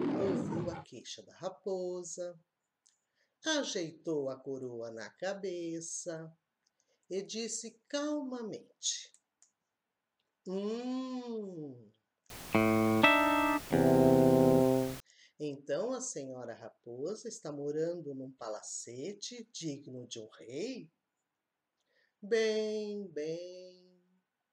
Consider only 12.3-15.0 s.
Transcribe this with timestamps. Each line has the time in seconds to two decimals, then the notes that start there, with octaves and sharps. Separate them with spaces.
12.55 A2
13.03 D4 D#4 E5
13.73 E2 C3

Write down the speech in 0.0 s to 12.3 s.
ouviu a queixa da raposa, ajeitou a coroa na cabeça e disse calmamente: Hum,